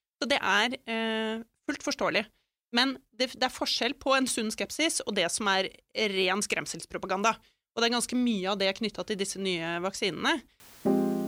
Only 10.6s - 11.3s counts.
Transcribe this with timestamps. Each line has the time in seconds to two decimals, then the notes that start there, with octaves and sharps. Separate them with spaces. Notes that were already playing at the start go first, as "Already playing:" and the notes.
10.85 F3 G#3 C4 G4